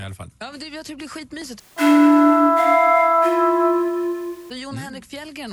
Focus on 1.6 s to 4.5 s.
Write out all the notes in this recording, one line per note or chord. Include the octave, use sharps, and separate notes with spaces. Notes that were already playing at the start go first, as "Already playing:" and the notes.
D4 E4
F5
F4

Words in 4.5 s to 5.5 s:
Och Jon Henrik Fjällgren